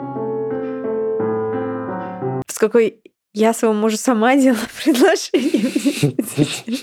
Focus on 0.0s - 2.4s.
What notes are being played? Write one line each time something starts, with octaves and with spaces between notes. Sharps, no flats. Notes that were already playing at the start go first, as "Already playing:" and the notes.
Already playing: C3 C#4
A3
C4
A3
A2
C4
F#3
C3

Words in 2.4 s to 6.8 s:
Какой я своему мужу сама делала предложение.